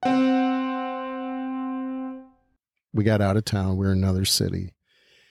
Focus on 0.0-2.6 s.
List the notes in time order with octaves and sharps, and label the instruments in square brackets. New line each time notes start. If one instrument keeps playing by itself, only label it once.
[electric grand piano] C4 F#5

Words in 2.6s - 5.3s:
we got out of town. We were in another city,